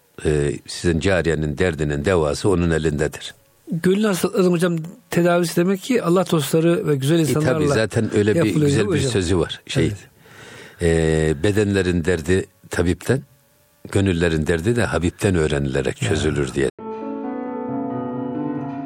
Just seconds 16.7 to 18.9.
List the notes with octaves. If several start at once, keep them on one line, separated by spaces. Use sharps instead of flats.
A3
C#4
B3
A3
C#3
B2
C#3
D3
C#3